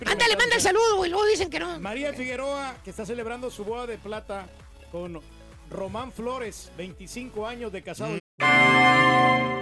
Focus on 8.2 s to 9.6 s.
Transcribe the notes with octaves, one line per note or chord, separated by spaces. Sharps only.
D#2 C3 D5 F#5 C6